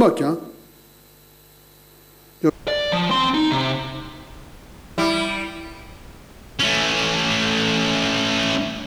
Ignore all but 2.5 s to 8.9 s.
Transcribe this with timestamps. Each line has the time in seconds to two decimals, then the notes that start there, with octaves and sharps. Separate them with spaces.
2.68 D5
2.92 F3
3.10 C4 C6
3.34 D#4
3.51 C3
4.98 G3 E4
6.59 A3 C#4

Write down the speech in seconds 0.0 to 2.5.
moque, hein au